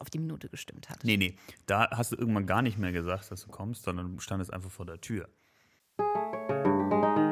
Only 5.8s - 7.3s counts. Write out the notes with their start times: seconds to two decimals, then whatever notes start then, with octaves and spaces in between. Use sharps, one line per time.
5.99 G#4
6.15 A3
6.33 C#5
6.49 C#3
6.65 G2
6.79 G4
6.91 G#3
7.03 D#4
7.16 D#3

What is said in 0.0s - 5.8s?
auf die Minute gestimmt hat. Nee, nee. Da hast du irgendwann gar nicht mehr gesagt, dass du kommst, sondern du standest einfach vor der Tür.